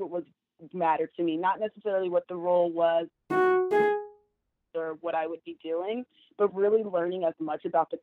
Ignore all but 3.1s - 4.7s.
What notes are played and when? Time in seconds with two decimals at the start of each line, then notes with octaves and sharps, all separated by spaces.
3.31 F#4
3.72 G#4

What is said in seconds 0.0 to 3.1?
what was mattered to me, not necessarily what the role was